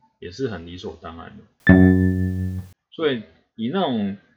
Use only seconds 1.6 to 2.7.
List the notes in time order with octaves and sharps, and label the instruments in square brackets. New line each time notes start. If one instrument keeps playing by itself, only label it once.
[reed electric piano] F#2 A6